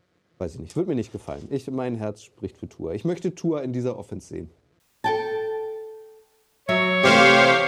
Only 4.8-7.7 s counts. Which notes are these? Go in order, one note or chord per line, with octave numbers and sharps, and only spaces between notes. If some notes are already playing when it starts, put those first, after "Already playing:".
A4 G5 A5
F#3 C#5 E5
C3 E3 A3 G4 C5 F5